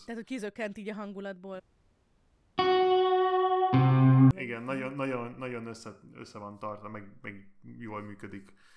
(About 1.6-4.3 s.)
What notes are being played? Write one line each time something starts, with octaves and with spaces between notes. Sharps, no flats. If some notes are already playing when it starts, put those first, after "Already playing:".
F#4
C3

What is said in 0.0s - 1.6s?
Tehát, hogy kizökkent így a hangulatból.